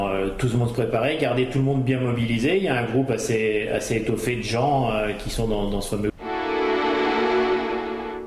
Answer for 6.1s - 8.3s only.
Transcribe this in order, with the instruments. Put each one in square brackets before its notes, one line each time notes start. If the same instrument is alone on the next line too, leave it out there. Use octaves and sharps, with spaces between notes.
[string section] A#3 D4 E4 F#4 G#4 A4